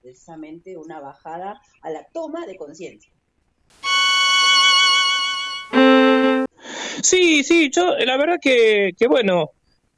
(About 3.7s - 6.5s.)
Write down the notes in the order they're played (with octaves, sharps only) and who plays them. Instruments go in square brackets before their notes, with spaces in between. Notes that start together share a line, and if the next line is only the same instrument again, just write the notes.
[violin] C#6 F#6
[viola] C4 A4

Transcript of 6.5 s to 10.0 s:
Sí, sí, yo la verdad que, bueno,